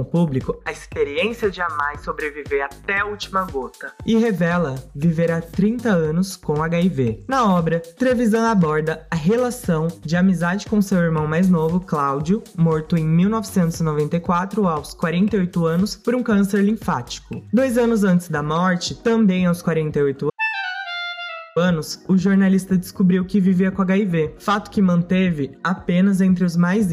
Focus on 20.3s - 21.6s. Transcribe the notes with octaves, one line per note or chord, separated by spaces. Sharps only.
A5
G5
F#5
G5
F5
F5
E5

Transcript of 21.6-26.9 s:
anos, o jornalista descobriu que vivia com HIV, fato que manteve apenas entre os mais